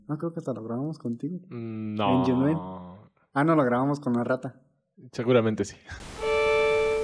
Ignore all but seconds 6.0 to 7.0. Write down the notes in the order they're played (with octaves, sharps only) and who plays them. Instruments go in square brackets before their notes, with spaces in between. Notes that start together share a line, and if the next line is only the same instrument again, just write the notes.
[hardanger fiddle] A4 D5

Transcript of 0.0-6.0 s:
No, creo que hasta lo grabamos contigo. Mm, No. En Junuen. Ah, no, lo grabamos con la rata. Seguramente sí.